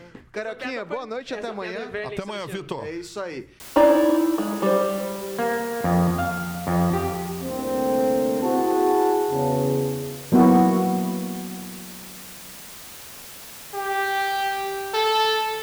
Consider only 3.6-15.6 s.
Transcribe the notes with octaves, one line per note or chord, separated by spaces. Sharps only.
D#4 E4 D5
G#3
G3 C5
A#3
F2
F5
F2
G4
C2 D3 A3 A#3 C4
E4 F#4 G#4 A5
E2 C#3
F#3 A#3 B3 E4 F#4
G4
A4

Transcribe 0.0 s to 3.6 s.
Carioquinha, boa noite, até amanhã. Até amanhã? Vitor. É isso aí.